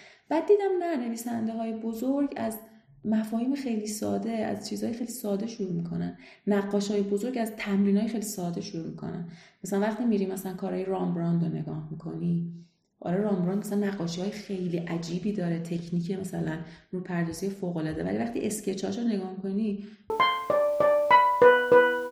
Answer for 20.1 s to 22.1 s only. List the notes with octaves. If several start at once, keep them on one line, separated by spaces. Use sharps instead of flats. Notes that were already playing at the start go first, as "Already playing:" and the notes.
Already playing: A4
C6
D5
D5
B5
B4
B4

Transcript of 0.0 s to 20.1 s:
بعد دیدم نه نویسنده های بزرگ از مفاهیم خیلی ساده از چیزهای خیلی ساده شروع می‌کنن. نقاش های بزرگ از تمرین های خیلی ساده شروع می‌کنن. مثلا وقتی میری مثلا کارهای رامبراند رو نگاه می‌کنی آره رامبراند مثلا نقاشی های خیلی عجیبی داره تکنیک مثلا رو پردازی فوق العاده ولی وقتی اسکچاش رو نگاه می‌کنی